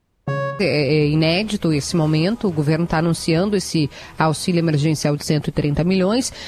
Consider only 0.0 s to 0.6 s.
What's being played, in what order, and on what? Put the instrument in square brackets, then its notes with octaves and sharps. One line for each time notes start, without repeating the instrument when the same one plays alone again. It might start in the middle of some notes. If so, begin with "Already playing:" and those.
[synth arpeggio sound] C#3 [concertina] C#5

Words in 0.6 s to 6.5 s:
É, é inédito esse momento. O governo está anunciando esse auxílio emergencial de 130 milhões.